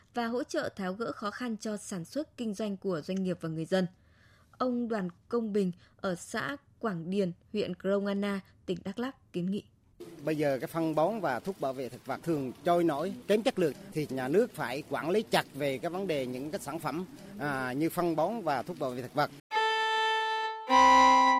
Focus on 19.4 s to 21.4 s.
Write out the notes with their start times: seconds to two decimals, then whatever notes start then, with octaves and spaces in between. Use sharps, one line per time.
19.53 A4
20.69 C4 B5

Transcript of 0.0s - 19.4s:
và hỗ trợ tháo gỡ khó khăn cho sản xuất kinh doanh của doanh nghiệp và người dân. Ông Đoàn Công Bình ở xã Quảng Điền, huyện Krông Anna, tỉnh Đắk Lắk kiến nghị. Bây giờ cái phân bón và thuốc bảo vệ thực vật thường trôi nổi, kém chất lượng thì nhà nước phải quản lý chặt về cái vấn đề những cái sản phẩm à, như phân bón và thuốc bảo vệ thực vật.